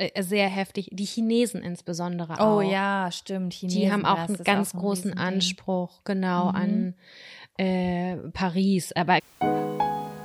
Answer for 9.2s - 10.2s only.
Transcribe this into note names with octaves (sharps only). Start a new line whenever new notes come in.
D#3 G#3 B3 F#5
G#5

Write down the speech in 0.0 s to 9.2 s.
äh, sehr heftig. Die Chinesen insbesondere auch. Oh ja, stimmt. Chinesen, Die haben auch einen ganz ein großen Riesending. Anspruch, genau, Mhm. an äh, Paris. Aber